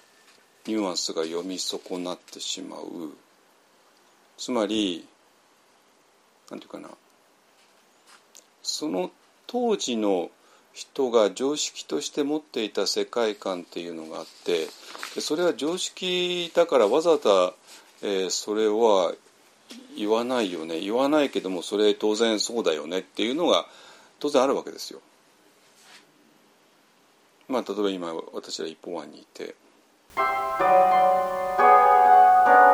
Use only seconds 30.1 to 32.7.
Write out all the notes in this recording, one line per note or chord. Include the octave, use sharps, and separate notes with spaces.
G4 E5 C6
F#3 G3 D5 D#5
C6
B3 G4 G#4 C#5
F#5
B3 C#4 D4 A#4